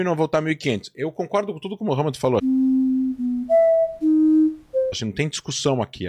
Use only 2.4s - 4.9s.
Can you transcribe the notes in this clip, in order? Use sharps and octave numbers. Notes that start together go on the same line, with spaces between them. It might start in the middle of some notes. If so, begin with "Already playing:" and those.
C4
B3
E5
D#4
C5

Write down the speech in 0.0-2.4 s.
não voltar mil e quinhentos? Eu concordo com tudo que o Mohamed falou.